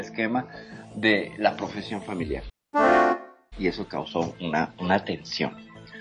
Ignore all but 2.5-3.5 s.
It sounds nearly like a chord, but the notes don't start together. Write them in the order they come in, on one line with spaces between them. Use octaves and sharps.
D4 A3 C4 F4 F#4